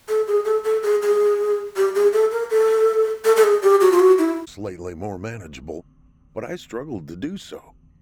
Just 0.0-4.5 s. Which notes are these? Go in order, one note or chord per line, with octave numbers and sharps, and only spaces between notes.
A4
G#4
A4
A4
G#4
G#4
G4
G#4
A4
A#4
A4
A4
A4
G#4
G4
F#4
F4
F#4
E4